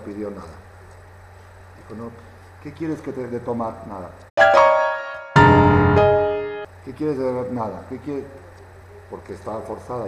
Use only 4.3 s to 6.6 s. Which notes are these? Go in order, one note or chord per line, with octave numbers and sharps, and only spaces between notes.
D5 E5 G5 F6 G#6
C#5 D#5 A#5 C#6
F1 G2 G#3 A#5 F6 A6
G#4 D#5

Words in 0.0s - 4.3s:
pidió nada. Dijo, no, ¿qué quieres que te de tomar? Nada.